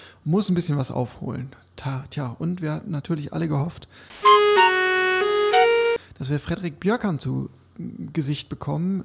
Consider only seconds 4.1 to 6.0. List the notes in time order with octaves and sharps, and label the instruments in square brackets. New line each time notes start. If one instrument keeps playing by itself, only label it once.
[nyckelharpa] G#4 [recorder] C6
[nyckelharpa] F#4 [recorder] A#5
[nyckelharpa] G#4
[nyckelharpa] A#4 [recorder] F#5